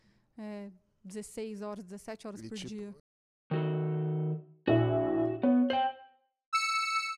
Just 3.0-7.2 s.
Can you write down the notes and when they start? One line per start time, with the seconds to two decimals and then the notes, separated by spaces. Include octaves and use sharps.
3.51 D#3 F#4 A4
4.67 A#1 E4 F#4
5.43 B3 C#5
5.70 C5 G5 F#7
6.53 E6 C#7